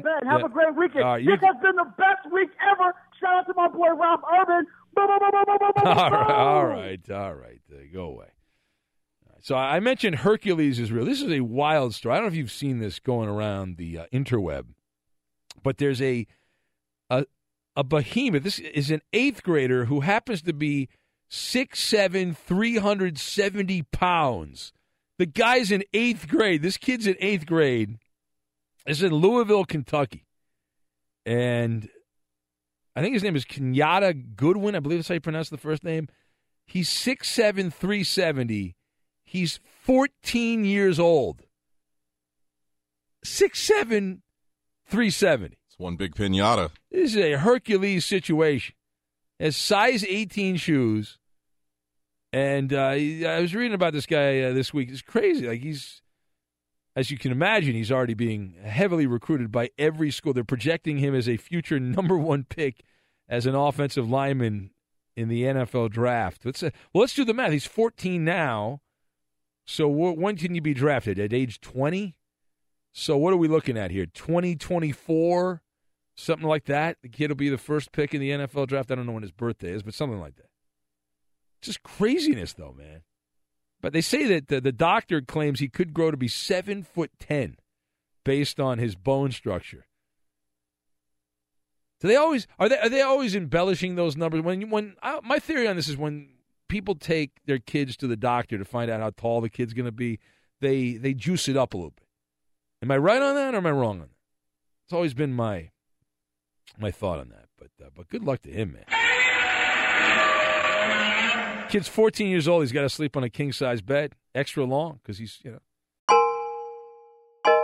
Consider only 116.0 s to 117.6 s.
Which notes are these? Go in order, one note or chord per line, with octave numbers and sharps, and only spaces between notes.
A#4 G#5 C6
A#4 D#5 G#5 C6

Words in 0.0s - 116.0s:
Ben, have Yeah. a great weekend. All right, you- this has been the best week ever. Shout out to my boy Rob Urban. Boom, boom, boom, boom, boom, boom, boom, all right, all right, all right. Uh, go away. So I mentioned Hercules is real. This is a wild story. I don't know if you've seen this going around the uh, interweb, but there's a a a behemoth. This is an eighth grader who happens to be six seven, three hundred seventy pounds. The guy's in eighth grade. This kid's in eighth grade. This is in Louisville, Kentucky, and I think his name is Kenyatta Goodwin. I believe that's how you pronounce the first name. He's 6'7", 370. He's 14 years old. 6'7, 370. One big pinata. This is a Hercules situation. Has size 18 shoes. And uh, I was reading about this guy uh, this week. It's crazy. Like he's, as you can imagine, he's already being heavily recruited by every school. They're projecting him as a future number one pick as an offensive lineman in the NFL draft. Let's uh, well, let's do the math. He's 14 now. So when can you be drafted? At age 20? So what are we looking at here? 2024, something like that. The kid will be the first pick in the NFL draft. I don't know when his birthday is, but something like that. Just craziness, though, man. But they say that the, the doctor claims he could grow to be seven foot ten, based on his bone structure. Do they always are they are they always embellishing those numbers? When when uh, my theory on this is when people take their kids to the doctor to find out how tall the kid's going to be, they they juice it up a little bit. Am I right on that, or am I wrong on that? It's always been my my thought on that. But uh, but good luck to him, man. Kid's 14 years old. He's got to sleep on a king size bed, extra long, because he's you know